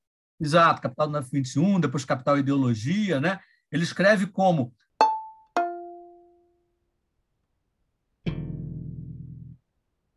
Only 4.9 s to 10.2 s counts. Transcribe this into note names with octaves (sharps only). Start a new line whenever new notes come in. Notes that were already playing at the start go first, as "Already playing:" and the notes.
A5
F4
E1 D3 D#3 F3